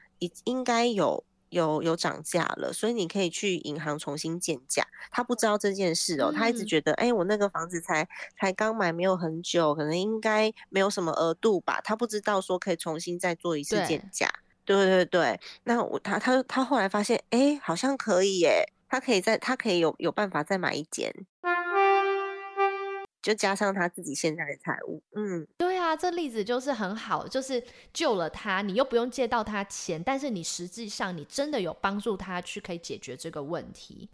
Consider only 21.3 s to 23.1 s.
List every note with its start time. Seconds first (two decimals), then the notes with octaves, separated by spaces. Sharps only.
21.45 F4
21.73 G4
22.58 G4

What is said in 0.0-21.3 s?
应应该有。有有涨价了，所以你可以去银行重新建价。他不知道这件事哦，他一直觉得，哎，我那个房子才才刚买，没有很久，可能应该没有什么额度吧。他不知道说可以重新再做一次建价。对对对，那我他他他后来发现，哎，好像可以耶，他可以再他可以有有办法再买一间。